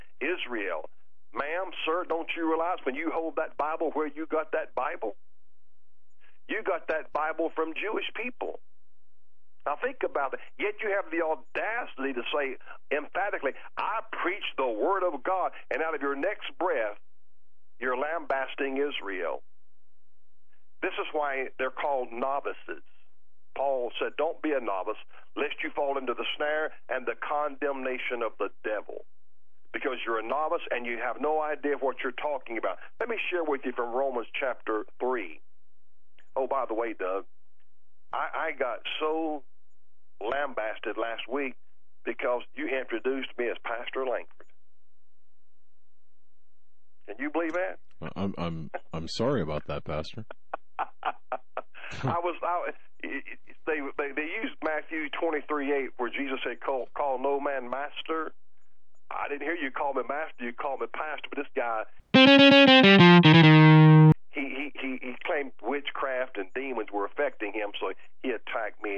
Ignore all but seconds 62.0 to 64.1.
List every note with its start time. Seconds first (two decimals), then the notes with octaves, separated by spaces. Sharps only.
62.15 C4
62.27 C#4
62.39 C#4
62.51 C#4
62.67 C4
62.83 G3
63.00 F3
63.25 D#3
63.34 E3
63.43 D#3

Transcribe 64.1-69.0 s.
he he he, he claimed witchcraft and demons were affecting him, so he attacked me